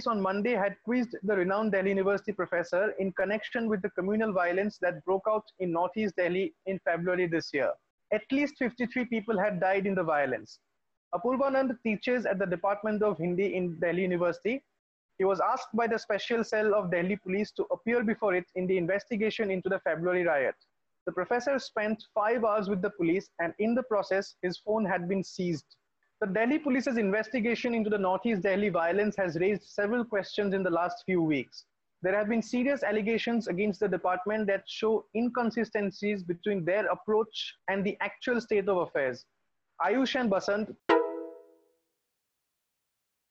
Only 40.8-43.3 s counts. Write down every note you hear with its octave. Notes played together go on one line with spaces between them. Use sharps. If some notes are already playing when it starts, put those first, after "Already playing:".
E4 G#4 A#4 B4 E5